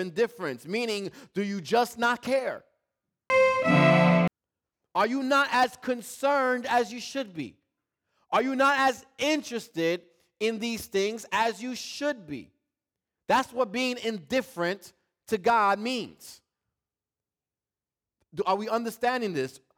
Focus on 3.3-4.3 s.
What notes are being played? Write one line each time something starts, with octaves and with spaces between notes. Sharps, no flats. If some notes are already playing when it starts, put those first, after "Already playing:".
Already playing: C5
D3 F3 B3 E5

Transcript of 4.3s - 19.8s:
Are you not as concerned as you should be? Are you not as interested in these things as you should be? That's what being indifferent to God means. Are we understanding this?